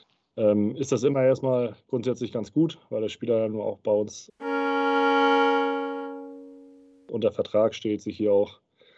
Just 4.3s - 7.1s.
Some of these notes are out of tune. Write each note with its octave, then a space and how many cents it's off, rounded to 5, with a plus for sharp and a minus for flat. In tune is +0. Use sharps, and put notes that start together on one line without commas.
C#4 +0 A#4 +0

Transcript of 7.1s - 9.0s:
unter Vertrag steht, sich hier auch